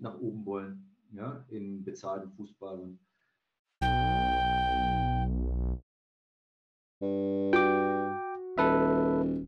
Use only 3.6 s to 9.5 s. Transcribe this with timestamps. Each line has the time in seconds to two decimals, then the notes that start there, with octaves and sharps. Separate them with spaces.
3.81 B1 G5
7.02 G2
7.53 F#4 G5 D6
8.58 D#1 A4 B4 E5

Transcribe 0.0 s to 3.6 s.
nach oben wollen, ja, in bezahlten Fußball. Und